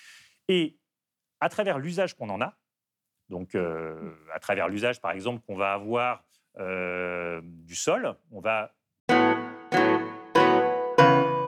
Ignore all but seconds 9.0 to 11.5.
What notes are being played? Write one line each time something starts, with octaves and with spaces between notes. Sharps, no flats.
A2 F#3 B3
A2 F#3 B3
A2 F#3 B3 B4
E2 C#3 B4